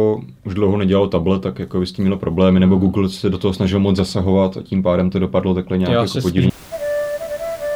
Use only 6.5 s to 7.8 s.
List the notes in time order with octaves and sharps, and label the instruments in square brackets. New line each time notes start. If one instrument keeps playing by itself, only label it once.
[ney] E5
D5
E5
D5
E5
D5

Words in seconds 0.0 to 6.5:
už dlouho nedělalo tablet, tak jako s tím mělo problémy, nebo Google se do toho snažil moc zasahovat a tím pádem to dopadlo takhle nějak Já jako si podivně.